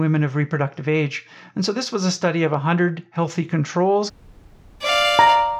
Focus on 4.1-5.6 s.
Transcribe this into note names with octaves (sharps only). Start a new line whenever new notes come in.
D5 F5
A#5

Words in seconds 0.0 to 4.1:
women of reproductive age. And so this was a study of 100 healthy controls